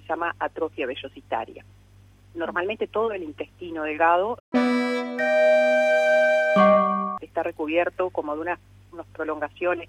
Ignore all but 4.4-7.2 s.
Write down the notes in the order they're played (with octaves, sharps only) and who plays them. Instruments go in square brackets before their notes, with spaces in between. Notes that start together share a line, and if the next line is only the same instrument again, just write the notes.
[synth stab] B3 D5 [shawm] E4
[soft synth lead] D#5 [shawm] G5 [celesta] A#6
[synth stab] G3 [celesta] F#5 C#6 D6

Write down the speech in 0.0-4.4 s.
llama atrofia vellositaria normalmente todo el intestino delgado